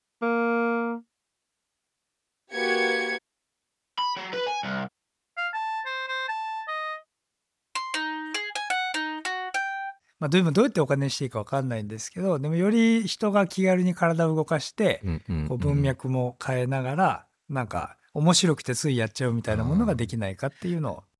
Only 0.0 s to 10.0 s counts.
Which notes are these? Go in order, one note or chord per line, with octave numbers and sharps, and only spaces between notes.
A#3
A#3 F#4 G4 B4 G#6 C#7
B5
F#3
B4
G#5
C2
F5
A5
C5
C5
A5
D#5
C6
D#4
G#4
G#5
F#5
D#4
F#4
G5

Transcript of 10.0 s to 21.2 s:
まあ、どうどうやってお金にしていいか分かんないんですけどでもより人が気軽に体を動かして、こう文脈も変えながらなんか面白くてついやっちゃうみたいなものができないかっていうのを。